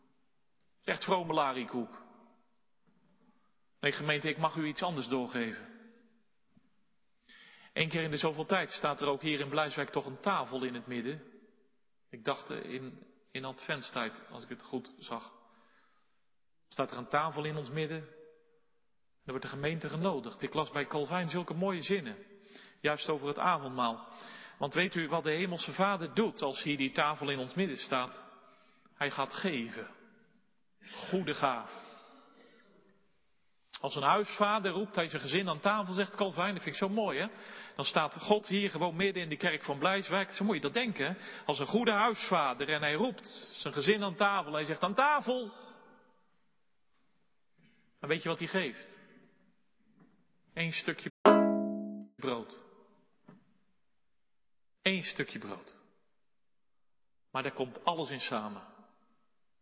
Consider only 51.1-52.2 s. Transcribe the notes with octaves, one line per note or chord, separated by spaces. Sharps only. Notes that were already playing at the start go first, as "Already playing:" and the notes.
G#3 C#4 E4